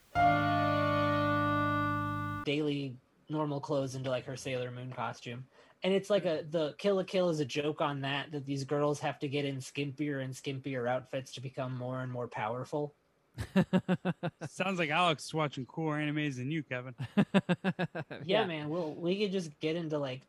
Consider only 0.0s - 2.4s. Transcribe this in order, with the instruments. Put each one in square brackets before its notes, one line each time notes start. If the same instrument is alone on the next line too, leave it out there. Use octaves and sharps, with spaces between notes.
[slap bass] G#1 [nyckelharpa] D4 [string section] D5 D#5 C#6 [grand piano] F5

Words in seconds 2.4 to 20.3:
daily normal clothes into like her Sailor Moon costume. And it's like a the Kill la Kill is a joke on that that these girls have to get in skimpier and skimpier outfits to become more and more powerful. Sounds like Alex is watching cooler animes than you, Kevin. Yeah, man, we'll we could just get into like